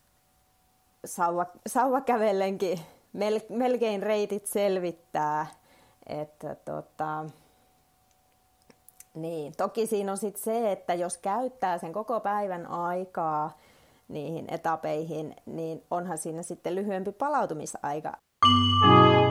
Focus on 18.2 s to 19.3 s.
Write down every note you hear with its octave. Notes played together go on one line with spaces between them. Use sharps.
G2 B3 D6 F#7
B2 F#3 C#4 E4 G#4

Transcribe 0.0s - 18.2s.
sauva, sauva kävellenkin mel, melkein reitit selvittää, että tota, niin, toki siinä on sitten se, että jos käyttää sen koko päivän aikaa niihin etapeihin, niin onhan siinä sitten lyhyempi palautumisaika.